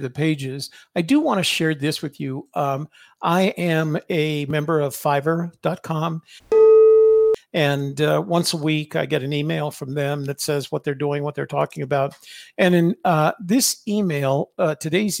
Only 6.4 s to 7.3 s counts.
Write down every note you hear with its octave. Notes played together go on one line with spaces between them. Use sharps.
A4